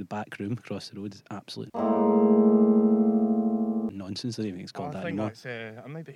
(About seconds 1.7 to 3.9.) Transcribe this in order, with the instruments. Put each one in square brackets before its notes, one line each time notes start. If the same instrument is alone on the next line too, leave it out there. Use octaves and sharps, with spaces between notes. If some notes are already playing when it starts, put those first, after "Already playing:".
[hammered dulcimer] A2 G#3 A#3